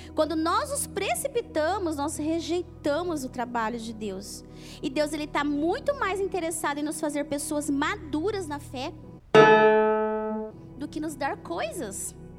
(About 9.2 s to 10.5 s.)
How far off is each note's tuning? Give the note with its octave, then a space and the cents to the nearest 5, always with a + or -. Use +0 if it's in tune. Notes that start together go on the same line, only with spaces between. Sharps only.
A3 -30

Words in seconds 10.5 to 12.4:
do que nos dar coisas,